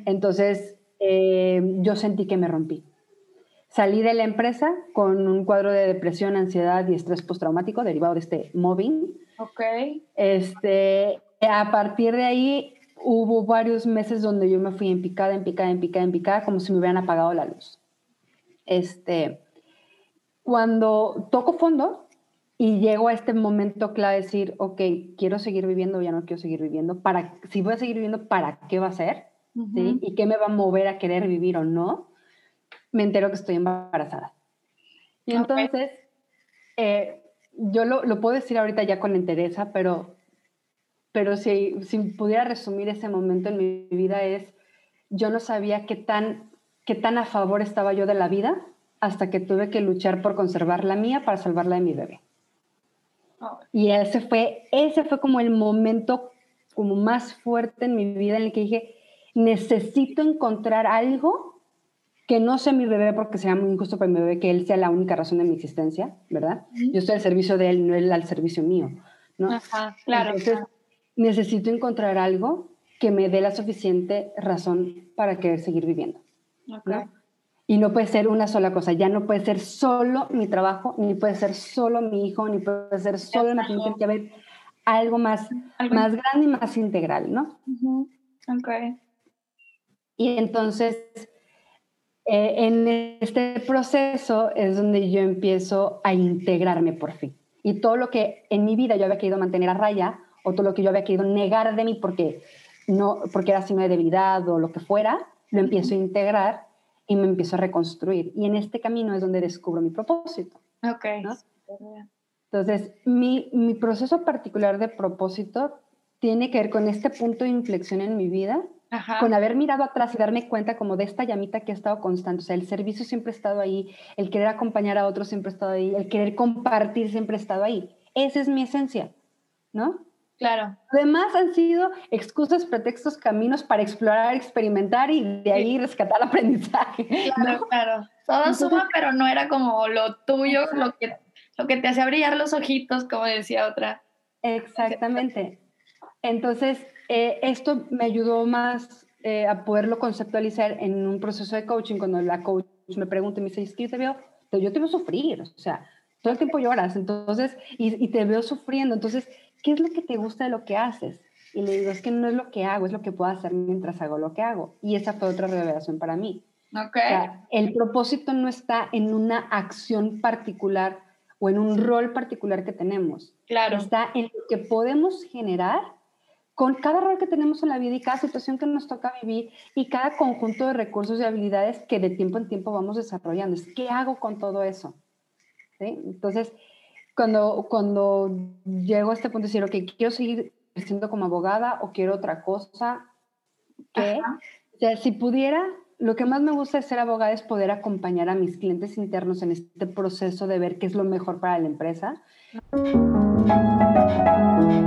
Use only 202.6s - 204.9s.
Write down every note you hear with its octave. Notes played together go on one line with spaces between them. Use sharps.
C#4
D#2
G#3
A2
A2 E5 G#5
G#3
E5 G#5
F#2 D#5 F#5
F#2 F#5
E5 G#5
G#3
E3